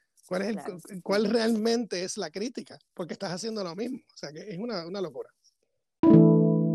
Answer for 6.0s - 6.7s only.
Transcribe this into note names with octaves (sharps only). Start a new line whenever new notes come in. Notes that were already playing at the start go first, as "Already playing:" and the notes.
E3 A3 D4 E4